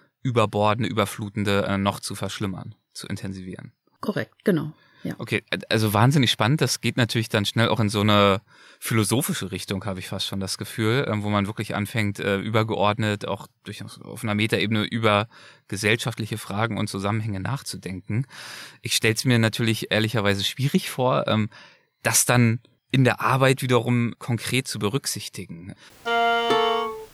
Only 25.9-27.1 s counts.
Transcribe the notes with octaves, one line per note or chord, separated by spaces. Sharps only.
A#3 F5
A4 C#6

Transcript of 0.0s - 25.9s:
überbordende, überflutende äh, noch zu verschlimmern, zu intensivieren. Korrekt, genau. Ja. Okay, also wahnsinnig spannend. Das geht natürlich dann schnell auch in so eine philosophische Richtung, habe ich fast schon das Gefühl, ähm, wo man wirklich anfängt, äh, übergeordnet, auch durch, auf einer Metaebene über gesellschaftliche Fragen und Zusammenhänge nachzudenken. Ich stelle es mir natürlich ehrlicherweise schwierig vor, ähm, das dann in der Arbeit wiederum konkret zu berücksichtigen.